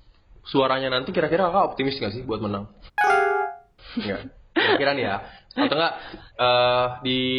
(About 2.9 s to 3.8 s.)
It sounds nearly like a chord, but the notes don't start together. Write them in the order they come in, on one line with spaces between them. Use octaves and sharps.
G#5 F#5 G#4 G4 F5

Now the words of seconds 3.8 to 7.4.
Enggak. Kira-kira nih ya. Atau enggak eh, di